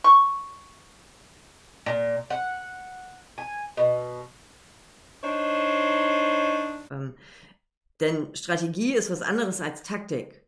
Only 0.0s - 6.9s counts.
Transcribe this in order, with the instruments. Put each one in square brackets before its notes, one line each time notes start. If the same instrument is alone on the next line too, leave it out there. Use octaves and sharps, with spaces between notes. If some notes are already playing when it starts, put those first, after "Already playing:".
[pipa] C#6
[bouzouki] A#2
F#5
G#5
B2
[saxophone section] D4 D#4 C5 C#5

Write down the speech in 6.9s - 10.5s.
Ähm, denn Strategie ist was anderes als Taktik.